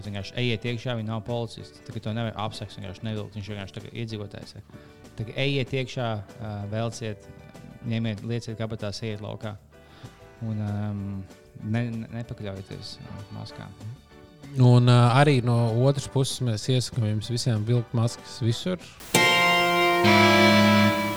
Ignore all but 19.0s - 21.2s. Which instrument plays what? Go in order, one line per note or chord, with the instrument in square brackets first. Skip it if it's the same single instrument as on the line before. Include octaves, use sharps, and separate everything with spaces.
[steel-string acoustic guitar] F3 [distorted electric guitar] A#4 [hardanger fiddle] C6
[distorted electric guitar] G#2 [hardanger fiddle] E4 D5